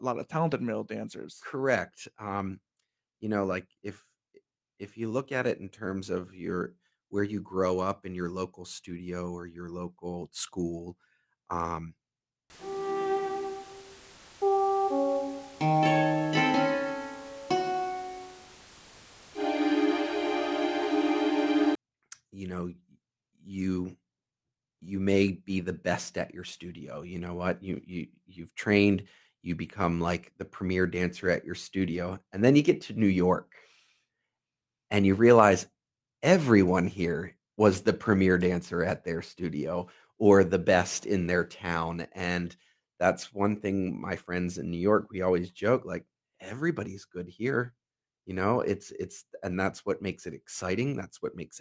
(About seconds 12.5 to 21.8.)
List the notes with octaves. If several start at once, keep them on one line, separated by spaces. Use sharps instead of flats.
G4
G4
C#4
D#3
A4 C#5
C4 A4 B5
C#4
F#4
D4 D#4 F4 G#4 G5